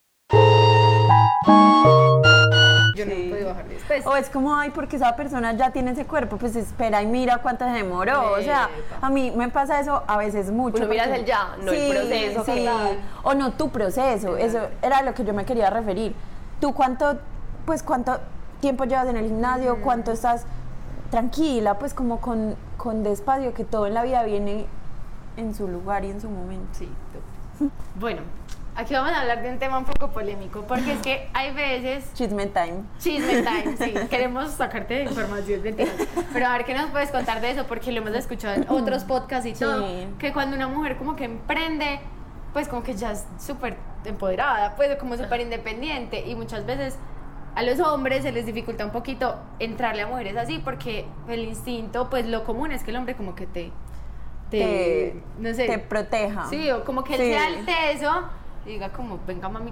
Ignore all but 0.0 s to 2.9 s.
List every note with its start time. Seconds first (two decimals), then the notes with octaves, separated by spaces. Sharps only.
0.33 A2 G#4 A4 C5 A#5
1.09 G5 G#5 B5
1.47 G#3 A#3 D#4 G#5 C#6
1.85 C3 A#4 D#5
2.25 A2 F6
2.54 F#6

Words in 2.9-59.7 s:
yo no Sí. he podido bajar 10. Pues, O es como, ay, porque esa persona ya tiene ese cuerpo, pues espera y mira cuánto se demoró. O sea, a mí me pasa eso a veces mucho. Uno miras el ya, no el proceso Sí, o no tu proceso. Eso era a lo que yo me quería referir. ¿Tú cuánto, pues, cuánto tiempo llevas en el gimnasio? ¿Cuánto estás tranquila? Pues, como con, con despacio, que todo en la vida viene en su lugar y en su momento. Sí, tú. Bueno, aquí vamos a hablar de un tema un poco polémico, porque es que hay veces Chisme time. Chisme time, sí. Queremos sacarte información, mentiras. Pero a ver, ¿qué nos puedes contar de eso? Porque lo hemos escuchado en otros podcasts y Sí. todo. Que cuando una mujer como que emprende, pues como que ya es súper empoderada, pues como súper independiente. Y muchas veces a los hombres se les dificulta un poquito entrarle a mujeres así, porque el instinto, pues lo común es que el hombre como que te... Te, Te- no sé, te proteja. Sí, o como que él Sí. sea el teso y diga como, venga mami,